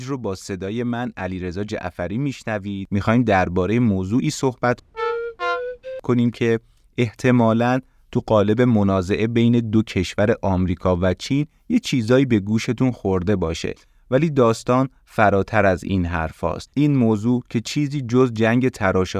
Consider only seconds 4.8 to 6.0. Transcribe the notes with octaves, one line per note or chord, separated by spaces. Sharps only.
A4 A#4
F4 B4
C5